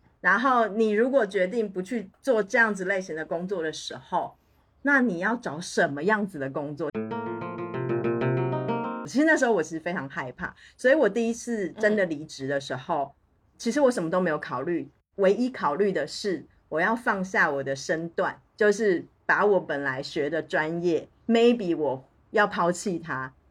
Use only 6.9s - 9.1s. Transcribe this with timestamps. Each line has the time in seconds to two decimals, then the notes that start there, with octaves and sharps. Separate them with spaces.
6.95 A2
7.11 A#3
7.26 F3
7.41 F3
7.58 F3
7.74 C3
7.89 A#2
8.04 A#2
8.21 C3
8.37 F#3
8.52 D#4
8.68 A#3
8.84 C4